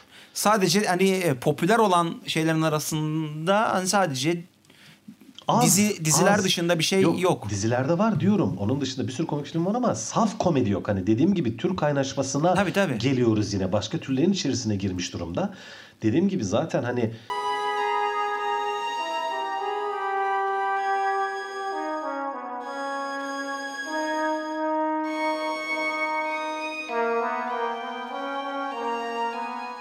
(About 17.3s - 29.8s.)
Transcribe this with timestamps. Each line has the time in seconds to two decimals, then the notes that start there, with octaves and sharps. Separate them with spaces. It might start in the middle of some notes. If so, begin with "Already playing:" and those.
Already playing: G#4 B5
17.78 A#5
18.38 A#5
18.99 E4
19.30 G4
19.59 G#4 B5
19.90 G4
20.21 B5
20.51 B5
20.82 G#6
21.43 G4
21.72 D#4
22.03 C#4
22.33 B3
22.64 C#4 G#6
23.25 G#6
23.86 D#4
24.47 D#4
25.07 C#6
25.68 D#4
26.28 D#6
26.89 A#3 E5
27.20 B3
27.50 A#3 G5
27.81 B3
28.11 C#4 G5
28.42 C#4
28.72 A#3 A#5
29.33 B3 G#5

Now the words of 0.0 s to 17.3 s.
sadece hani e, popüler olan şeylerin arasında hani sadece Az, dizi diziler az. dışında bir şey yok. Dizilerde var diyorum. Onun dışında bir sürü komik film var ama saf komedi yok. Hani dediğim gibi tür kaynaşmasına Tabii, tabii. geliyoruz yine. Başka türlerin içerisine girmiş durumda. Dediğim gibi zaten hani